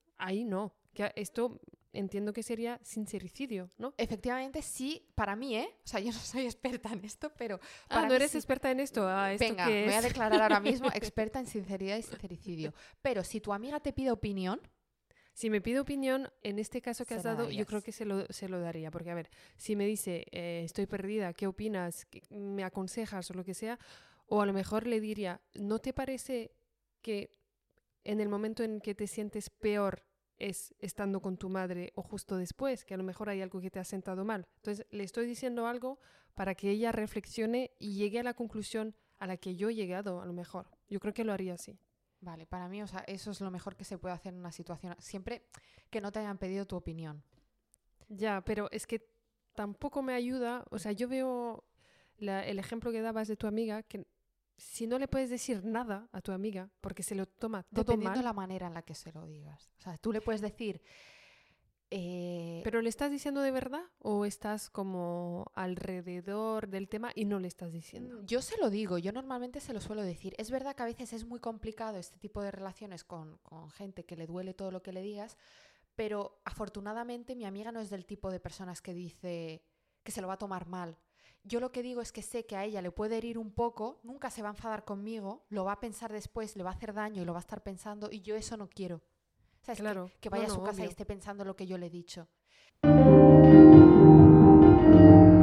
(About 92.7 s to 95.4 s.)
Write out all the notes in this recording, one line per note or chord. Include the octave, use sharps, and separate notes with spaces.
D#2 D4
C4
D#3 G3
D4
D#2 D#4
D#4
D#3 G3 F4
F1 F4
D#2 D#3 G3
F1
D#2 D#3 G3
A1 F4
D#4
G2 F3 A3
D#4
A1